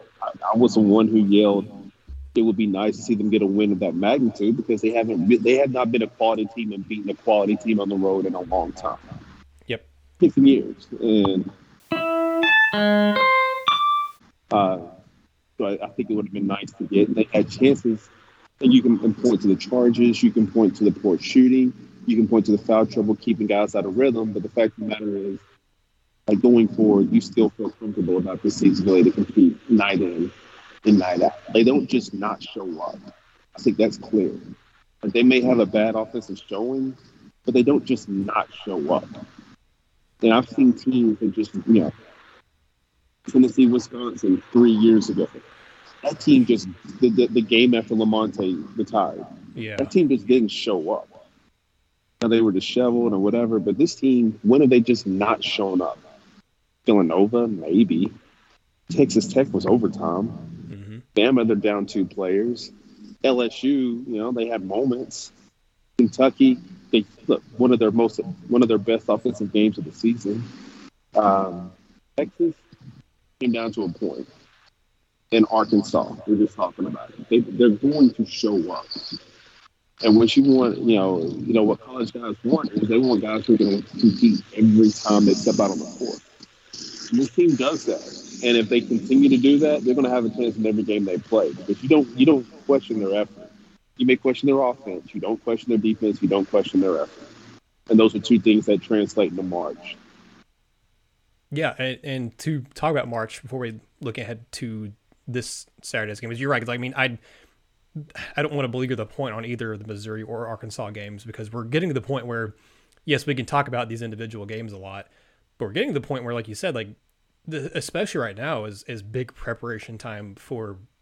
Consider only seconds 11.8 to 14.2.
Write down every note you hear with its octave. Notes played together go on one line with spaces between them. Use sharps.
E4
A5
G#3
C5
D6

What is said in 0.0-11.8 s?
I, I was the one who yelled it would be nice to see them get a win of that magnitude because they haven't they have not been a quality team and beaten a quality team on the road in a long time. Yep, fifteen years, and